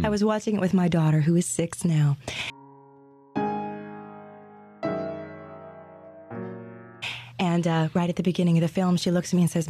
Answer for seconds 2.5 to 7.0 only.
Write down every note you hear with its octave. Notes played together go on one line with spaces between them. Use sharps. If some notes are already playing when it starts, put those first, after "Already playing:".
Already playing: C#3 A#5
G#2 D#3 G#3 G#5
F#2 D#3 G#3 E5
A#2 F#3